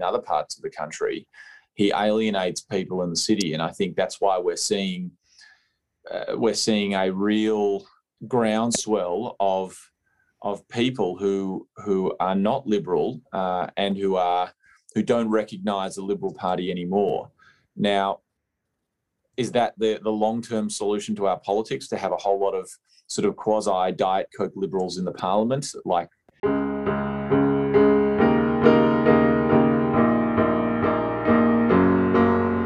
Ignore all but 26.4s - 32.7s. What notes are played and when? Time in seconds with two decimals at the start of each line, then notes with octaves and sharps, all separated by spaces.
26.43 C#2 C#3 G#3
26.86 C#2 C#3 G#3
27.30 C#2 C#3 G#3
27.74 C#2 C#3 G#3
28.18 D#2 C#3 A#3 D#4 A#4
28.62 D#2 C#3 A#3 D#4 A#4
29.06 D#2 C#3 A#3 D#4 A#4
29.49 D#2 C#3 A#3 D#4 A#4
29.93 A#1 A#2 A#3 D#4
30.37 A#1 A#2 A#3 D#4
30.82 A#1 A#2 A#3 D#4
31.25 A#1 A#2 A#3 D#4
31.69 F#1 F#2 F#3 A#3
32.14 F#1 F#2 F#3 A#3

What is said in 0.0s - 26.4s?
other parts of the country. He alienates people in the city, and I think that's why we're seeing uh, we're seeing a real groundswell of of people who who are not liberal uh, and who are who don't recognise the Liberal Party anymore. Now, is that the the long term solution to our politics to have a whole lot of sort of quasi diet coke liberals in the parliament, like